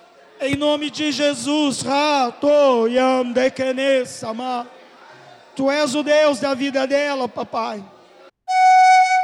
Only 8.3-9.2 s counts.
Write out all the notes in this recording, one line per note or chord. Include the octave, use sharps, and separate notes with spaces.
F#5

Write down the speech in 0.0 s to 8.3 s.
Em nome de Jesus. Tu és o Deus da vida dela, papai.